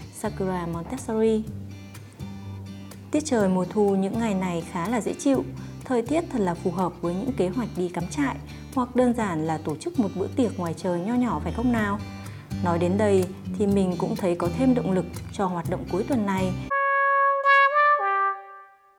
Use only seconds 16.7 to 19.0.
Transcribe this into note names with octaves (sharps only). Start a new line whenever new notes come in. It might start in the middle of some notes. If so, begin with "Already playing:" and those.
Already playing: C#5
C#5
D5
G4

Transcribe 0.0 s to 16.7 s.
Sakura Montessori. Tiết trời mùa thu những ngày này khá là dễ chịu, thời tiết thật là phù hợp với những kế hoạch đi cắm trại hoặc đơn giản là tổ chức một bữa tiệc ngoài trời nho nhỏ phải không nào? Nói đến đây thì mình cũng thấy có thêm động lực cho hoạt động cuối tuần này